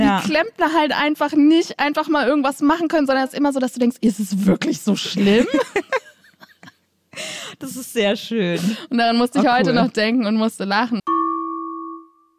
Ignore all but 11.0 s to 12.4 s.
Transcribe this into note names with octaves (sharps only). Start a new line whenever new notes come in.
E4 C#6 D6